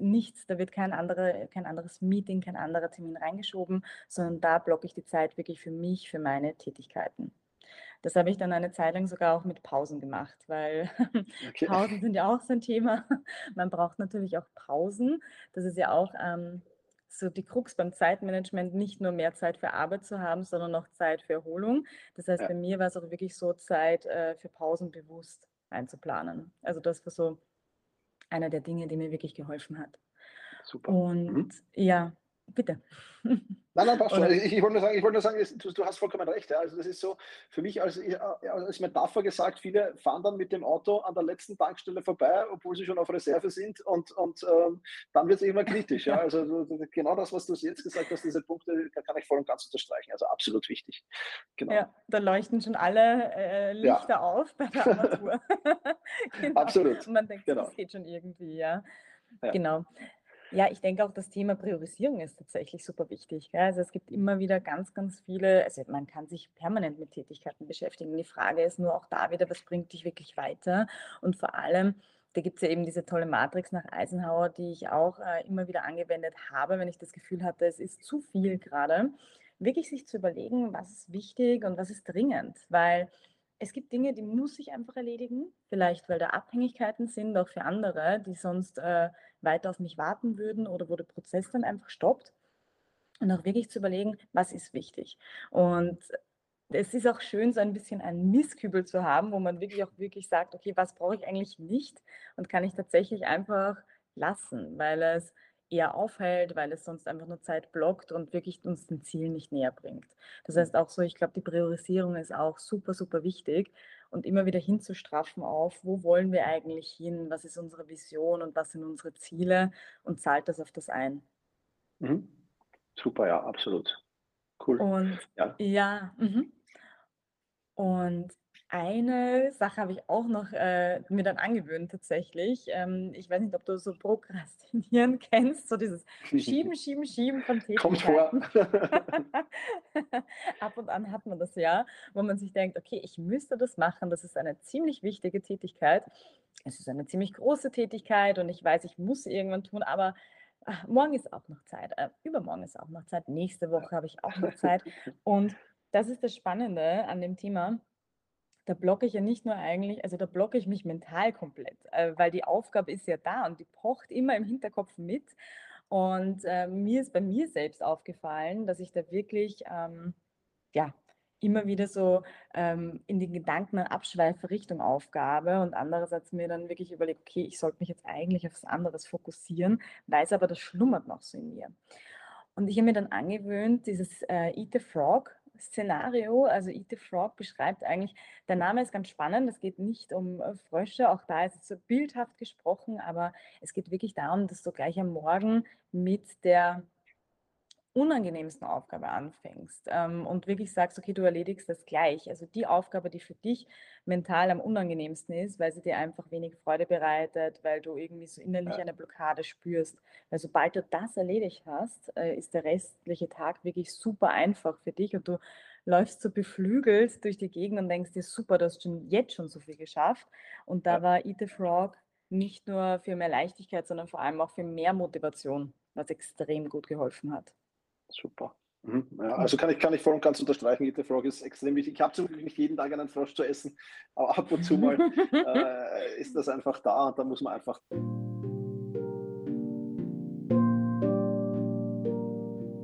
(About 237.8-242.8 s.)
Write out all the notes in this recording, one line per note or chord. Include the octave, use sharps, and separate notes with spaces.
A#2 G3 D4 F4 C5
C3 G3 D4 G4
A#2 F3 D4 G4 A#4
D3 A#3 D4
D3 F3 C4 F4
A#2 A#3 F4 C5
G3 D4 G4 D5
A#2 F3 D4
A#2 G3 A#3 F4 A#4
C3 G3 C4 F4